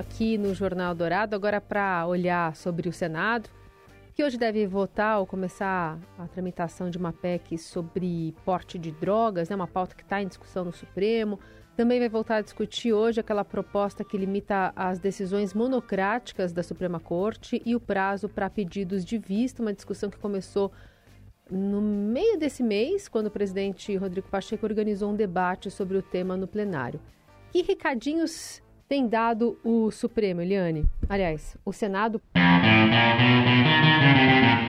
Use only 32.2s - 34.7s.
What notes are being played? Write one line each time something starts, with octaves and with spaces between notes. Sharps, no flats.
F2
A2
A#2
B2
B2
D#3
D#3
C#3
C3
C3
A#2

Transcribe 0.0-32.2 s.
aqui no Jornal Dourado, agora para olhar sobre o Senado, que hoje deve votar ou começar a tramitação de uma PEC sobre porte de drogas, né, uma pauta que está em discussão no Supremo. Também vai voltar a discutir hoje aquela proposta que limita as decisões monocráticas da Suprema Corte e o prazo para pedidos de vista, uma discussão que começou no meio desse mês, quando o presidente Rodrigo Pacheco organizou um debate sobre o tema no plenário. Que recadinhos tem dado o Supremo, Eliane? Aliás, o Senado